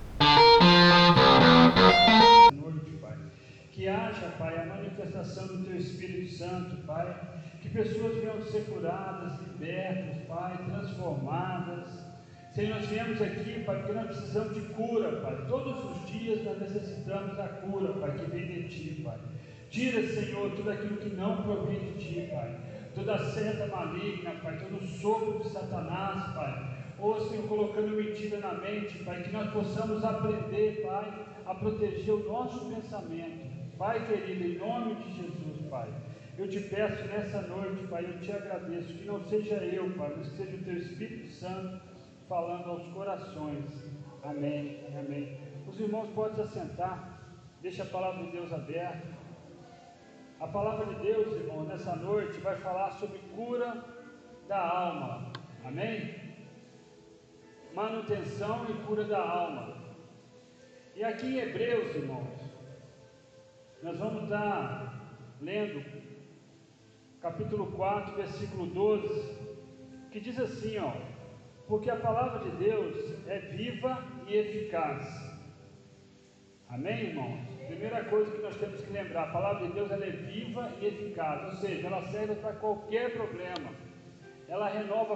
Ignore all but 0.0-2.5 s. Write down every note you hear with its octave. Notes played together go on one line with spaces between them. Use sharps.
D3
A#4
F3
F3
C2
E2
F#2
F5
A3
A#4